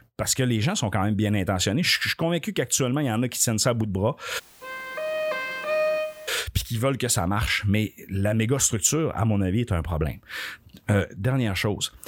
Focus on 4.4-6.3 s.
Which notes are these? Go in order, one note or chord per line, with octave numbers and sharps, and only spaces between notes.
C5
D#5
C5
D#5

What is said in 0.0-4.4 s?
Parce que les gens sont quand même bien intentionnés. Je, je suis convaincu qu'actuellement, il y en a qui tiennent ça à bout de bras